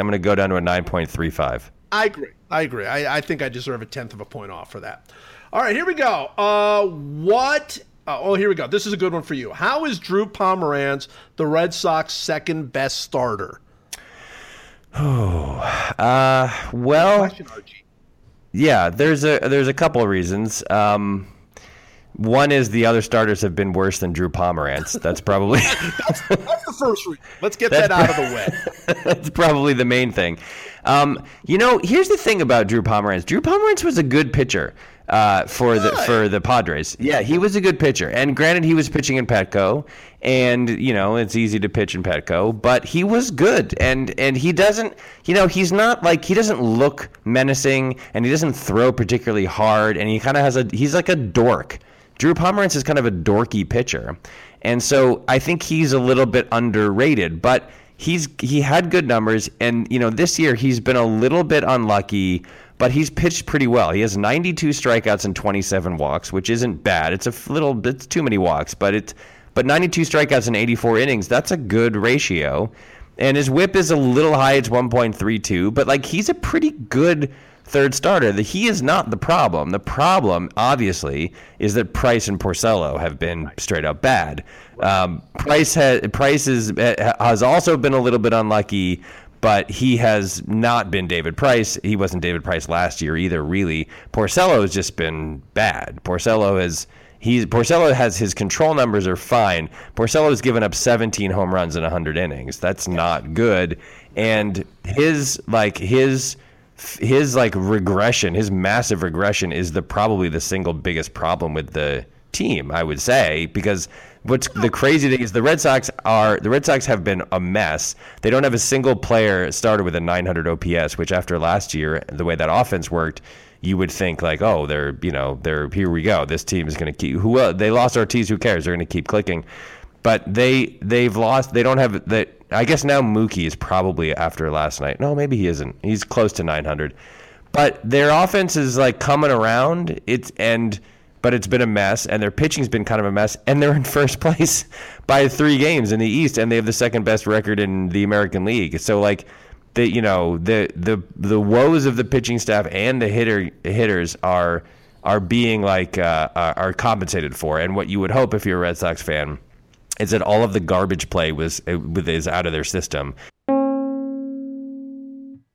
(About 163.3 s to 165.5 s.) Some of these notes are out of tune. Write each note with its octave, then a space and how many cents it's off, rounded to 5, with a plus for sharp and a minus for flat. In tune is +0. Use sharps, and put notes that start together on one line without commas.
A#3 +0 C#4 -40